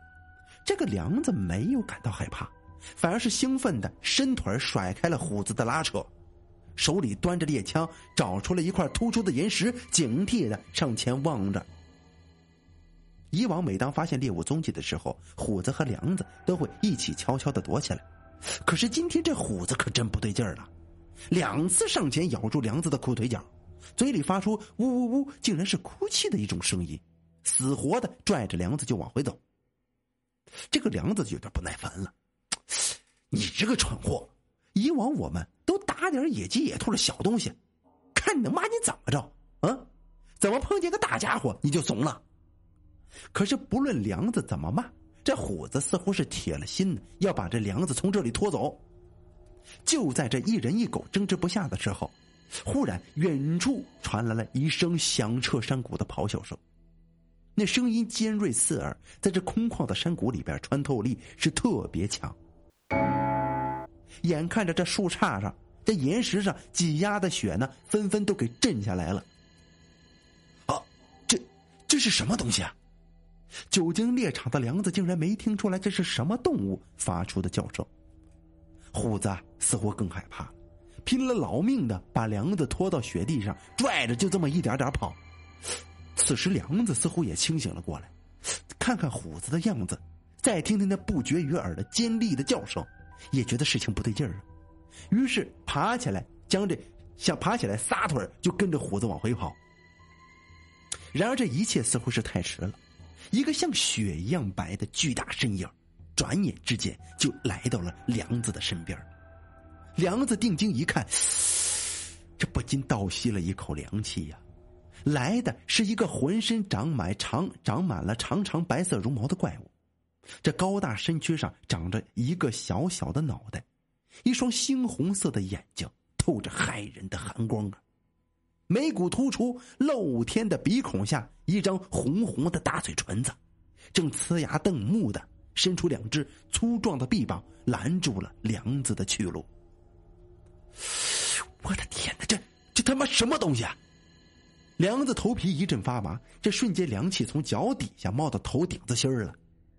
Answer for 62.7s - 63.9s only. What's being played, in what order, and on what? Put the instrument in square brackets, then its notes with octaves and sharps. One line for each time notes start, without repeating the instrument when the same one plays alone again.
[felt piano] C2 C#4 C#7